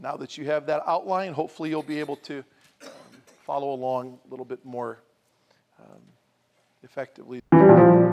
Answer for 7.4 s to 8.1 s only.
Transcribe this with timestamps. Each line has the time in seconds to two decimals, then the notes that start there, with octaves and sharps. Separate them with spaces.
7.52 E3
7.61 G3
7.69 A#2
7.77 F3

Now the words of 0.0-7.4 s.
now that you have that outline, hopefully you'll be able to um, follow along a little bit more um, effectively